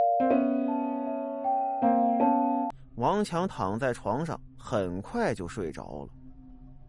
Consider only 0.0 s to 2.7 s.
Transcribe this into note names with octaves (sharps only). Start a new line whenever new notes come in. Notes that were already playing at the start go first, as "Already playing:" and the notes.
Already playing: A#4 D5 F5
C4
B3 C#4 E5
A5
E5
G5
A#3 C4 F5
B3 C#4 A5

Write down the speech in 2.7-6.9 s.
王强躺在床上，很快就睡着了。